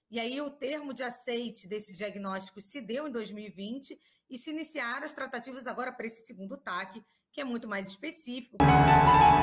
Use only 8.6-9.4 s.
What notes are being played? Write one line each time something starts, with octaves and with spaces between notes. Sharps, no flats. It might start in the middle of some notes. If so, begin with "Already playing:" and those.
Already playing: E1 D2 C#3 G#5
F#5
A5
B5
A5
G#5